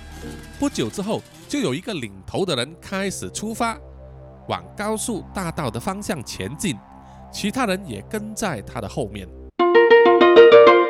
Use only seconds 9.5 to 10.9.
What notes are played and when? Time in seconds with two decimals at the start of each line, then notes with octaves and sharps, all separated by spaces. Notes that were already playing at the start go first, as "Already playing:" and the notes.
9.59 F4
9.75 A#4
9.90 A#4
10.05 F4
10.21 F4 D#5
10.36 A#4 D#5
10.52 A#4 D5
10.67 F4 C5